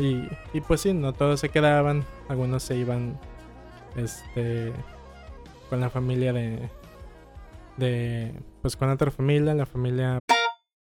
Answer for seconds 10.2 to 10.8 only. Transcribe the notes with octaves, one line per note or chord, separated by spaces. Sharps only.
A#4 F5 A#5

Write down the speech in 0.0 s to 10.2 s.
Y, pues sí, no todos se quedaban. Algunos se iban este con la familia de, de pues con otra familia, la familia